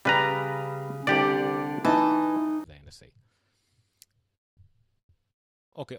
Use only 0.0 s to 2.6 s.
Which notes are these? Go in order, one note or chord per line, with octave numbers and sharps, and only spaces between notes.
C#3 G3 B4 A#5
C2 D3 G4 D5
E3 D#4 A5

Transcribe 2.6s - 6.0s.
זה ה-NSA. אוקיי,